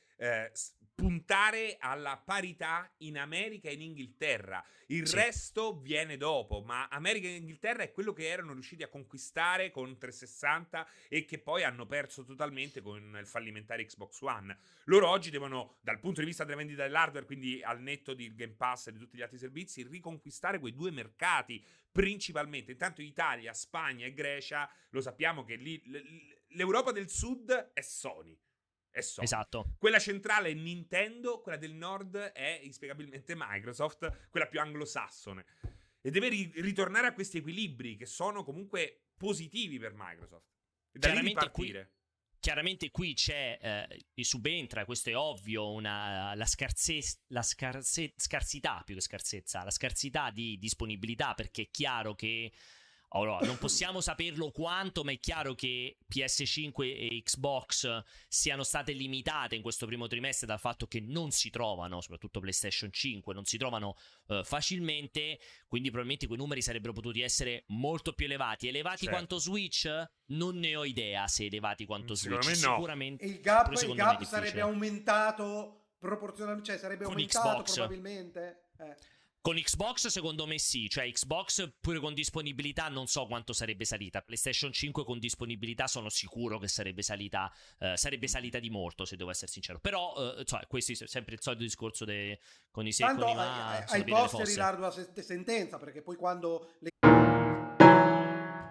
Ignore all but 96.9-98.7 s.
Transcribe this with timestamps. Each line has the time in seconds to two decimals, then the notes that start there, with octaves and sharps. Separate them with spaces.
97.03 D#2 A#2 D#3 E3
97.80 E3 F#3 G#5